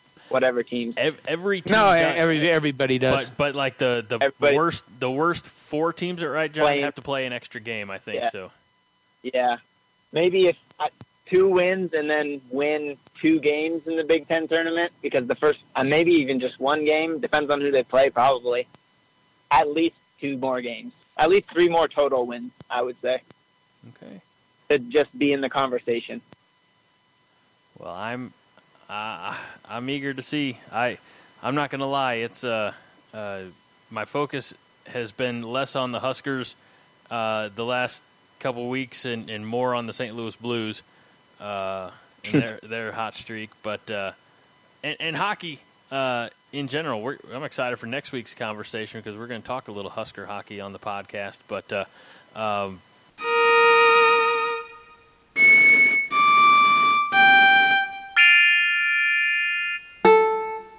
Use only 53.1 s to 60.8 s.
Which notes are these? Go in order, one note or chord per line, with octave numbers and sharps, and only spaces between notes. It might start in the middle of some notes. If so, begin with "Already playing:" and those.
A#4 D#6
C#7
D6
G5
F6 A6 C7 D7 D#7 F7
A4